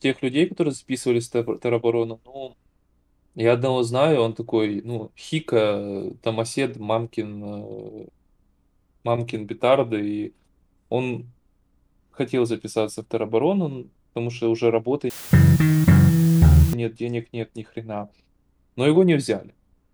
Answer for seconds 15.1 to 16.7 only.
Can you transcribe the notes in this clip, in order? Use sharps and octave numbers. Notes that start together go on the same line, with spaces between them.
F#2 C#3 E3
D#3
F#2 C#3 E3
D#2 C#3